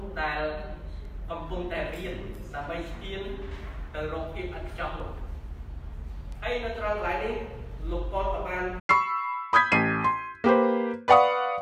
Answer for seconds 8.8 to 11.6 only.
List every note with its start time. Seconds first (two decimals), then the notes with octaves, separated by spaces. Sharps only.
8.89 B5 C#6 E6 C7
9.53 B5 D#6 G6 G#6 B6
9.72 A1 C7 D#7
10.04 C6
10.44 A#3 G4 B4 C5
11.08 B4 D5 F5 F#5 C#6 D#6